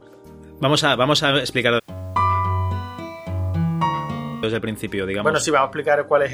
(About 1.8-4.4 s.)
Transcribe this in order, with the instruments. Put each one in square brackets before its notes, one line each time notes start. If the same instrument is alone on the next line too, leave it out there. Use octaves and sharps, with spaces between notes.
[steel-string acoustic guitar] F#2
[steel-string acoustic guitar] F#2 [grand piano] B5 D6
[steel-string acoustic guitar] F#2
B3
E4
F#2
E3
[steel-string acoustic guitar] D2 [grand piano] A#5 C#6
[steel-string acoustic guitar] A#3